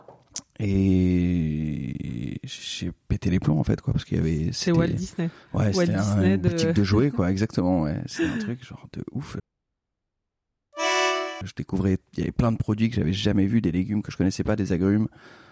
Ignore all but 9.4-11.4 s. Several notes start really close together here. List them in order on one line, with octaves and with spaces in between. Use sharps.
D5 E4 F#4